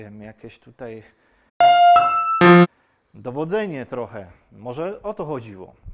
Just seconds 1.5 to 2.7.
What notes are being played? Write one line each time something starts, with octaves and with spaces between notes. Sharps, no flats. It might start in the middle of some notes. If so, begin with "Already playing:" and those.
F5
E6
F3